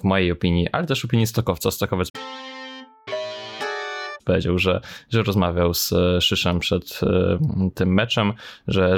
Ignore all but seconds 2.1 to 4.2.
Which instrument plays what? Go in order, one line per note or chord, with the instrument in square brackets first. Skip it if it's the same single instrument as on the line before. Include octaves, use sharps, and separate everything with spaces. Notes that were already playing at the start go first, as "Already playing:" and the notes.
[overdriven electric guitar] C4 [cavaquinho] A4
[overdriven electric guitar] A2 B5 [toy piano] G4 D#5
[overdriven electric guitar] F#4 [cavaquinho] G#4 A4 [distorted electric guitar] D5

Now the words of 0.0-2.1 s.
mojej opinii, ale też opinii Stokowca. Stokowiec